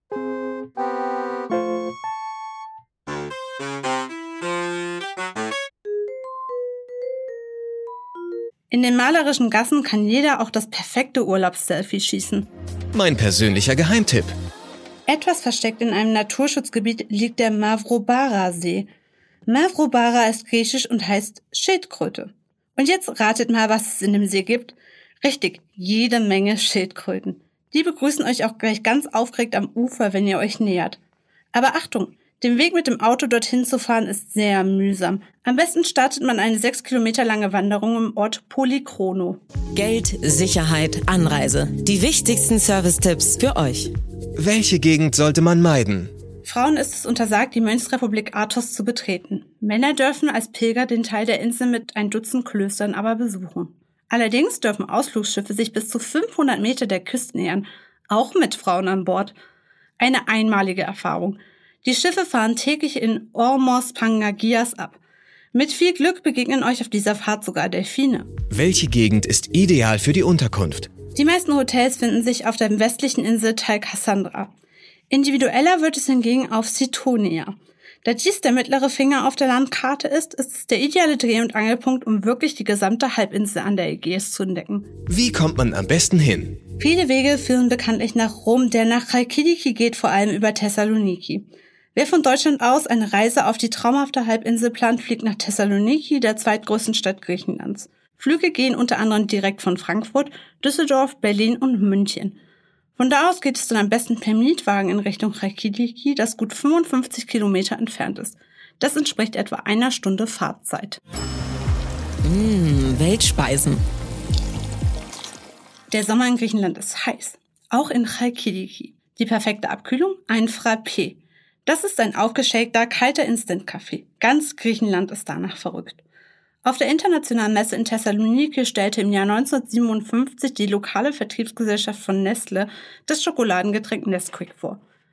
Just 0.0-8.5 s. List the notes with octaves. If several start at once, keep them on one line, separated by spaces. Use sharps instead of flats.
C4 G#4 C5
B3 C4 G4 G5
A3 F4 C5 C#6
A5
D2
C5
C#3
C3
E4
F3
G4
F#3
A2
C#5
G#4
C5
C6
B4
B4
C5
A#4
B5
F4
A#4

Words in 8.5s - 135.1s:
In den malerischen Gassen kann jeder auch das perfekte Urlaubsselfie schießen. Mein persönlicher Geheimtipp. Etwas versteckt in einem Naturschutzgebiet liegt der Mavrobara-See. Mavrobara ist griechisch und heißt Schildkröte. Und jetzt ratet mal, was es in dem See gibt. Richtig, jede Menge Schildkröten. Die begrüßen euch auch gleich ganz aufgeregt am Ufer, wenn ihr euch nähert. Aber Achtung, den Weg mit dem Auto dorthin zu fahren ist sehr mühsam. Am besten startet man eine sechs Kilometer lange Wanderung im Ort Polychrono. Geld, Sicherheit, Anreise. Die wichtigsten Service-Tipps für euch. Welche Gegend sollte man meiden? Frauen ist es untersagt, die Mönchsrepublik Athos zu betreten. Männer dürfen als Pilger den Teil der Insel mit ein Dutzend Klöstern aber besuchen. Allerdings dürfen Ausflugsschiffe sich bis zu 500 Meter der Küste nähern, auch mit Frauen an Bord. Eine einmalige Erfahrung. Die Schiffe fahren täglich in Ormos Pangagias ab. Mit viel Glück begegnen euch auf dieser Fahrt sogar Delfine. Welche Gegend ist ideal für die Unterkunft? Die meisten Hotels finden sich auf dem westlichen Inselteil Cassandra. Individueller wird es hingegen auf Sitonia. Da dies der mittlere Finger auf der Landkarte ist, ist es der ideale Dreh- und Angelpunkt, um wirklich die gesamte Halbinsel an der Ägäis zu entdecken. Wie kommt man am besten hin? Viele Wege führen bekanntlich nach Rom, der nach Chalkidiki geht vor allem über Thessaloniki. Wer von Deutschland aus eine Reise auf die traumhafte Halbinsel plant, fliegt nach Thessaloniki, der zweitgrößten Stadt Griechenlands. Flüge gehen unter anderem direkt von Frankfurt, Düsseldorf, Berlin und München. Von da aus geht es dann am besten per Mietwagen in Richtung Chalkidiki, das gut 55 Kilometer entfernt ist. Das entspricht etwa einer Stunde Fahrzeit. Mmh, Weltspeisen. Der Sommer in Griechenland ist heiß. Auch in Chalkidiki. Die perfekte Abkühlung? Ein Frappé. Das ist ein aufgeschäkter, kalter Instant-Kaffee. Ganz Griechenland ist danach verrückt. Auf der Internationalen Messe in Thessaloniki stellte im Jahr 1957 die lokale Vertriebsgesellschaft von Nestle das Schokoladengetränk Nesquik vor.